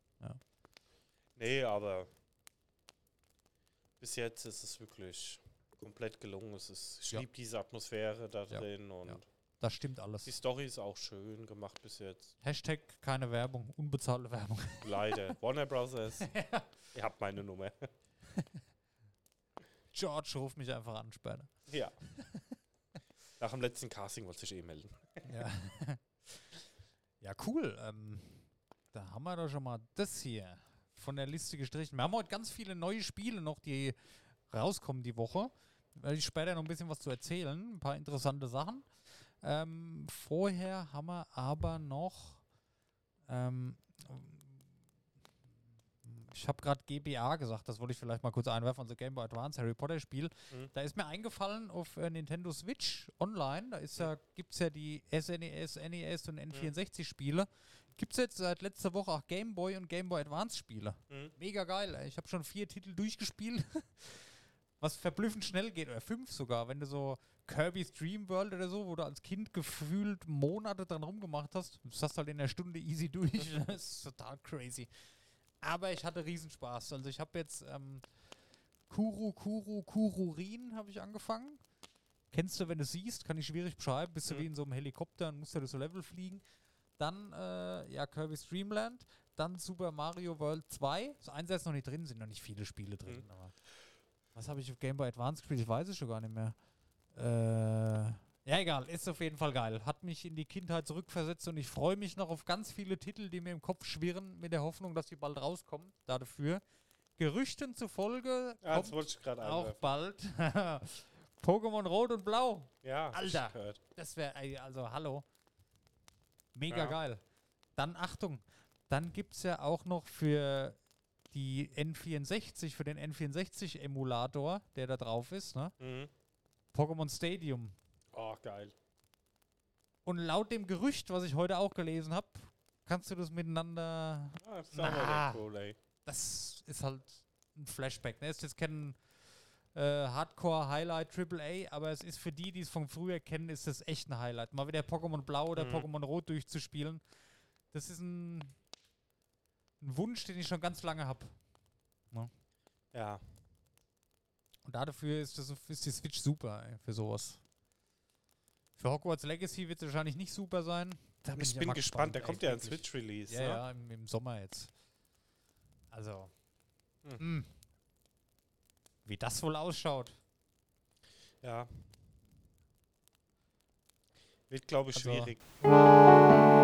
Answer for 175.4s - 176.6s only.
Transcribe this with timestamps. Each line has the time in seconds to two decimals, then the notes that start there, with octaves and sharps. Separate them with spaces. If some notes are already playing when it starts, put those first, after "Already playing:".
175.64 D3 G#3 D4 G#4
175.86 G#4
176.07 F#4
176.29 A3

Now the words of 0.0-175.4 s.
ja. Nee, aber bis jetzt ist es wirklich komplett gelungen. Es ist, ich Ja. liebe diese Atmosphäre da Ja. drin und Ja. Das stimmt alles. die Story ist auch schön gemacht bis jetzt. Hashtag keine Werbung, unbezahlte Werbung. Leider. Warner Brothers, ihr habt meine Nummer. George ruft mich einfach an später. ja. Nach dem letzten Casting wollte ich eh melden. Ja. ja, cool. Ähm, da haben wir doch schon mal das hier von der Liste gestrichen. Wir haben heute ganz viele neue Spiele noch, die rauskommen die Woche. Werde ich später noch ein bisschen was zu erzählen. Ein paar interessante Sachen. Ähm, vorher haben wir aber noch. Ähm, ich habe gerade GBA gesagt, das wollte ich vielleicht mal kurz einwerfen, also Game Boy Advance Harry Potter Spiel. Mhm. Da ist mir eingefallen auf äh, Nintendo Switch online, da ist ja, gibt es ja die SNES, NES und N64 Spiele. Gibt es jetzt seit letzter Woche auch Game Boy und Game Boy Advance Spiele. Mhm. Mega geil, ey. ich habe schon vier Titel durchgespielt. Was verblüffend schnell geht, oder fünf sogar, wenn du so Kirby's Dream World oder so, wo du als Kind gefühlt Monate dran rumgemacht hast, das hast du halt in einer Stunde easy durch. das ist total crazy. Aber ich hatte Riesenspaß. Also ich habe jetzt ähm, Kuru Kuru Kururin habe ich angefangen. Kennst du, wenn du siehst, kann ich schwierig beschreiben. Bist du Mhm. wie in so einem Helikopter und musst du das so Level fliegen. Dann, äh, ja, Kirby's Dreamland. Dann Super Mario World 2. Das Einser ist noch nicht drin, sind noch nicht viele Spiele drin. Mhm. Was habe ich auf Game Boy Advance gespielt? Ich weiß es schon gar nicht mehr. Äh, ja, egal. Ist auf jeden Fall geil. Hat mich in die Kindheit zurückversetzt und ich freue mich noch auf ganz viele Titel, die mir im Kopf schwirren, mit der Hoffnung, dass sie bald rauskommen. Dafür. Gerüchten zufolge Ja, das kommt auch einwerfen. bald Pokémon Rot und Blau. Ja, Alter. Das wäre, also hallo. Mega Ja. geil. Dann Achtung, dann gibt es ja auch noch für die N64, für den N64-Emulator, der da drauf ist, ne? Mhm. Pokémon Stadium. Oh, geil. Und laut dem Gerücht, was ich heute auch gelesen habe, kannst du das miteinander. Ah, das ist Na. cool. Das ist halt ein Flashback. Ne? Ist jetzt kein äh, Hardcore-Highlight AAA, aber es ist für die, die es von früher kennen, ist das echt ein Highlight. Mal wieder Pokémon Blau oder Mhm. Pokémon Rot durchzuspielen. Das ist ein, ein Wunsch, den ich schon ganz lange habe. Ja. Und dafür ist, das, ist die Switch super ey, für sowas. Für Hogwarts Legacy wird es wahrscheinlich nicht super sein. Da Ich ja bin mal gespannt, der kommt ja ein. Switch-Release. Ja, ne? ja, im, im Sommer jetzt. Also. Hm. hm. Wie das wohl ausschaut. ja. Wird, glaube ich, Also schwierig.